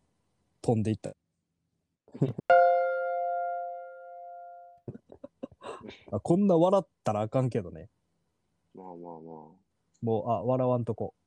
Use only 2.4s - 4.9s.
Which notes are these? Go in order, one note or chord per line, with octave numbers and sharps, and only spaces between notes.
C5 F5